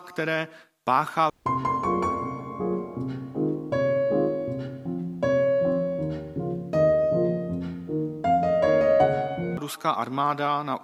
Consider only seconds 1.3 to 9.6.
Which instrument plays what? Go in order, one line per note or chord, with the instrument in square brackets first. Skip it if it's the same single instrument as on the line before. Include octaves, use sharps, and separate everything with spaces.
[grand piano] C3 [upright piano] C6
[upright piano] C6
[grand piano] F#3 A#3 F4 G#4 [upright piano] C#6
[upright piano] C#6
[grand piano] C3
F#3 A#3 F4 G#4
C3
D#3 G#3 C4 F4
[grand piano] C3 [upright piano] C#5
[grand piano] D#3 G#3 C4 F4
C3
F3 C4
[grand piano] C3 [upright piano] C#5
[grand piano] F3 C4
D#2
C#3 F3 A#3 F4
[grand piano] D#2 [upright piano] D#5
[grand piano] C#3 F3 A#3 F4
F2
D#3 A#3
[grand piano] F2 [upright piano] F5
[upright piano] D#5
[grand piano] D#3 A#3 [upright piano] C#5
[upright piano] D#5
[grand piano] C#3 [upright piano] F#5
[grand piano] F3 A#3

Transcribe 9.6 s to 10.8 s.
ruská armáda na